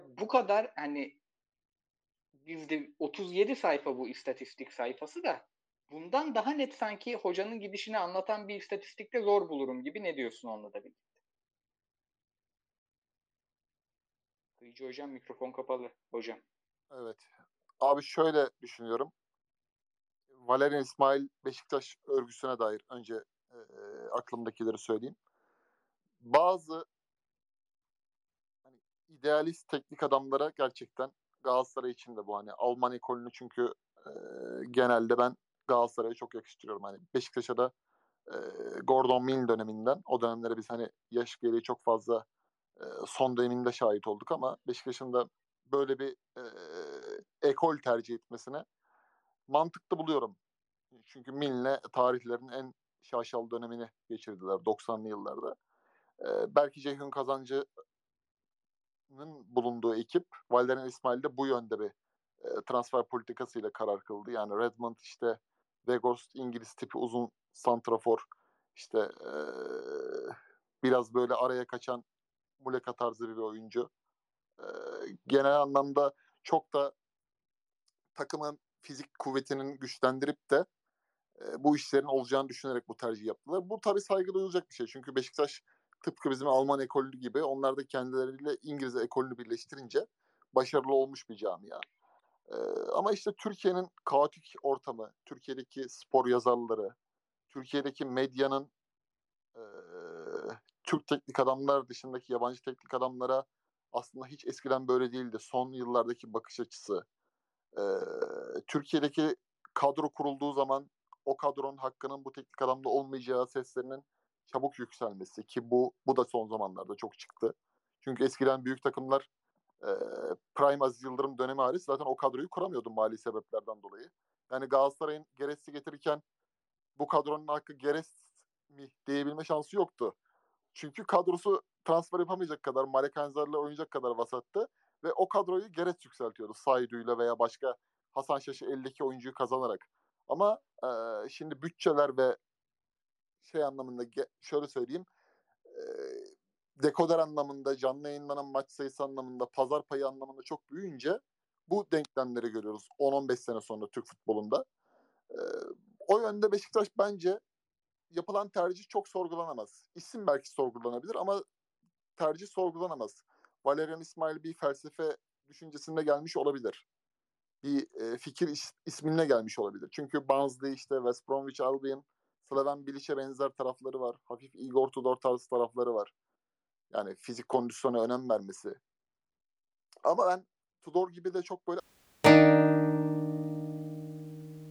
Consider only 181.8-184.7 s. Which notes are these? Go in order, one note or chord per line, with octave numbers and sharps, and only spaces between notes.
D#3 A#3 D4 D#4